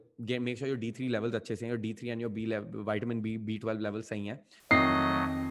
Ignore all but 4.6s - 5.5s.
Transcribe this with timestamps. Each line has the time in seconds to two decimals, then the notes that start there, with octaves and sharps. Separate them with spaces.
4.71 F2 D#3 F#3 A3 D#5 C7